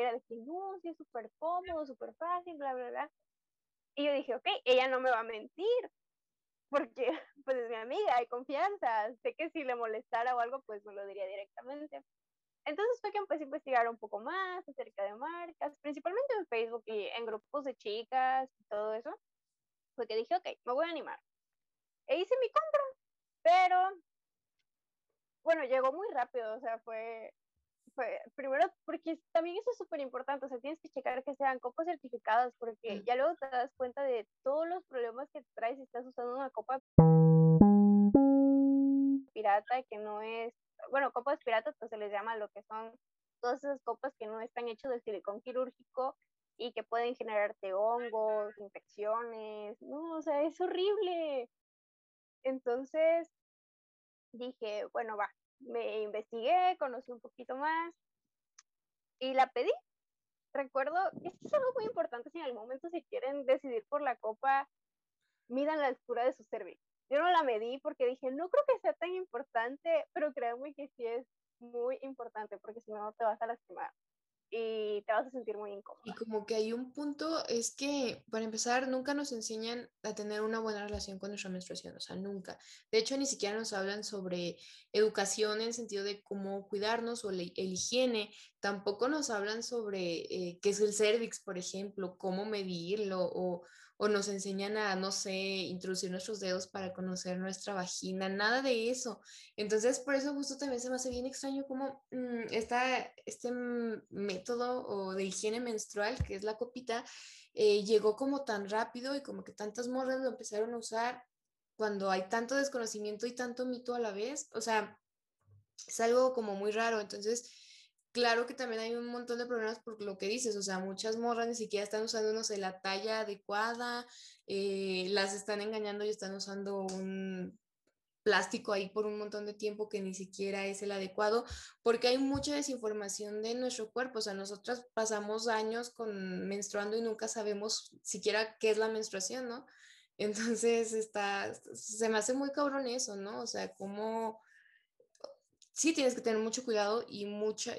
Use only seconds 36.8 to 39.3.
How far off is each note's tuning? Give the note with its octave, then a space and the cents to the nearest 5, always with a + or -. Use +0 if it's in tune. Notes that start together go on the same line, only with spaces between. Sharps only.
E3 -40
G#3 -30
C#4 -20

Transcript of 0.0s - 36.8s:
y era de que, no, sí, es súper cómodo, súper fácil, bla, bla, bla. Y yo dije, ok, ella no me va a mentir, porque pues es mi amiga, hay confianza, sé que si le molestara o algo, pues me lo diría directamente. Entonces fue que empecé a investigar un poco más acerca de marcas, principalmente en Facebook y en grupos de chicas y todo eso. Fue que dije, ok, me voy a animar. E hice mi compra, pero bueno, llegó muy rápido, o sea, fue, fue primero porque también eso es súper importante, o sea, tienes que checar que sean copas certificadas, porque ya luego te das cuenta de todos los problemas que traes si estás usando una copa